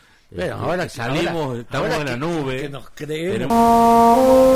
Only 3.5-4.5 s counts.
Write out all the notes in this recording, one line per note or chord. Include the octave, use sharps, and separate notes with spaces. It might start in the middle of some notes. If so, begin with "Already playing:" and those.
Already playing: A#3
C4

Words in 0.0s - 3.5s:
Bueno, este, ahora que- salimos, ahora- estamos ahora en la nube, que nos creemos